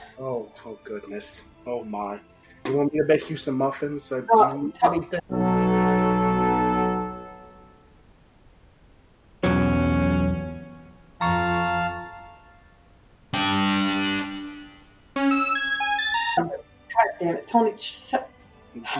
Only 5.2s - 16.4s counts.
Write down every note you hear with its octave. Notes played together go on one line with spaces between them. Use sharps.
B1 F#3 A4
B1 E2 F#3 C#4
F2 F5 A5 A#5 C#6
D4 G5
C#4
E6
G#6
G#5
A6
A#5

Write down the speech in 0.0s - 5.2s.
Oh, oh goodness. Oh my. You want me to bake you some muffins? Do, Oh, you need Tony, anything?